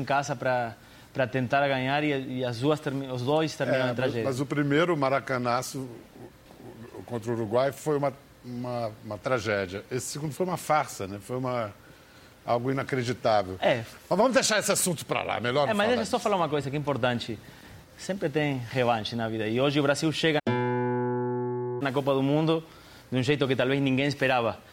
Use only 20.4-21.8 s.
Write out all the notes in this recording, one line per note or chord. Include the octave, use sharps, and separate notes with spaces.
B2